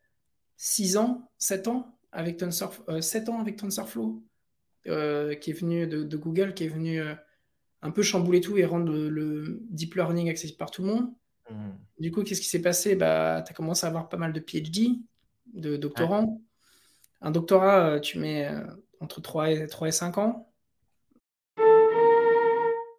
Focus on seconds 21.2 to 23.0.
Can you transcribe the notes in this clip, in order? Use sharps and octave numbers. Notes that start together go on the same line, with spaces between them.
A4
A#4